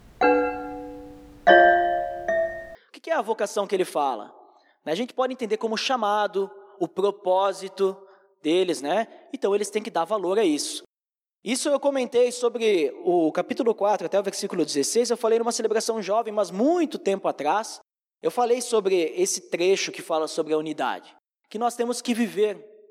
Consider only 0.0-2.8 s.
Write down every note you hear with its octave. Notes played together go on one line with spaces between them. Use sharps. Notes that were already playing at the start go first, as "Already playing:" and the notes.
D4 B4 F#5
F4 C#5 D#5 F5
E5